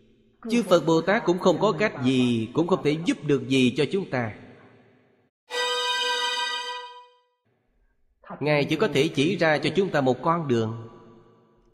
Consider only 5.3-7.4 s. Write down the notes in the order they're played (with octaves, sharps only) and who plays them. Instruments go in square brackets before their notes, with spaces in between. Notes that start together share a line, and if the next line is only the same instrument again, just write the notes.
[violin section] B4 B5 D#6 G6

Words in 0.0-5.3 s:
Chư Phật Bồ Tát cũng không có cách gì Cũng không thể giúp được gì cho chúng ta.